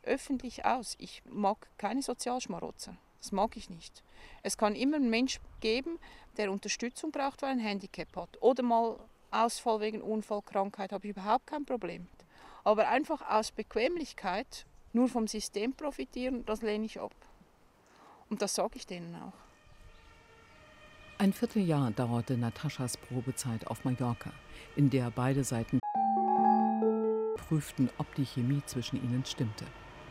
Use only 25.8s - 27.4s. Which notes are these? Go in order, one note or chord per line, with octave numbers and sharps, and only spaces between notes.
G#5
A3 G5
F#4
G#5
A3 G5
G#5
A3 G#5
A4
A4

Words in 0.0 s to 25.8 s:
öffentlich aus. Ich mag keine Sozialschmarotzer. Das mag ich nicht. Es kann immer einen Mensch geben, der Unterstützung braucht, weil er ein Handicap hat. Oder mal Ausfall wegen Unfall, Krankheit, habe ich überhaupt kein Problem Aber einfach aus Bequemlichkeit nur vom System profitieren, das lehne ich ab. Und das sage ich denen auch. Ein Vierteljahr dauerte Nataschas Probezeit auf Mallorca, in der beide Seiten